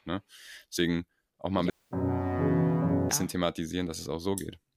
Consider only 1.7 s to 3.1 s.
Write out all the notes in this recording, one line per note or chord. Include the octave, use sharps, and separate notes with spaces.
F#2 B2
C#3 E3
F#2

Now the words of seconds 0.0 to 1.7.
Ne? Deswegen auch mal ein ja.